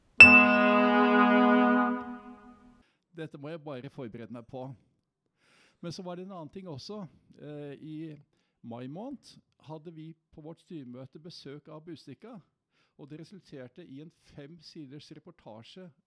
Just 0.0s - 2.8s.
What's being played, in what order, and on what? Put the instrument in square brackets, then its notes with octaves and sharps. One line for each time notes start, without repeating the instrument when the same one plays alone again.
[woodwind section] G#3 [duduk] B3 [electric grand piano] E7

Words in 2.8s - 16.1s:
Dette må jeg bare forberede meg på. Men så var det en annen ting også. Eh, I mai måned hadde vi på vårt styremøte besøk av Bustika. Og det resulterte i en fem siders reportasje